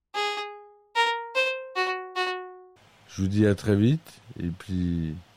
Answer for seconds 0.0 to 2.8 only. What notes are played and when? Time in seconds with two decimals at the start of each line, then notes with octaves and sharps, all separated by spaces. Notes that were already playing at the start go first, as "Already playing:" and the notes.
0.14 G#4
0.95 A#4
1.35 C5
1.76 F#4
2.16 F#4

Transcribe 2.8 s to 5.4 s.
Je vous dis à très vite et puis